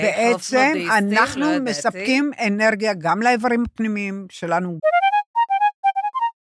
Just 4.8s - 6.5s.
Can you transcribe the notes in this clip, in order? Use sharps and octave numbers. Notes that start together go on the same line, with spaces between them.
D#5
F5
G5
G#5
A#5
G5
G#5
G5
G5
G#5
C6
A#5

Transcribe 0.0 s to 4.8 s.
בעצם, לא אנחנו ידעתי. מספקים אנרגיה גם לאיברים הפנימיים שלנו,